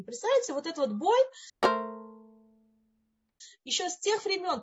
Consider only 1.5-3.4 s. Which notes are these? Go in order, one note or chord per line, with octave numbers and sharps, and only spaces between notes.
A3 A#4 C5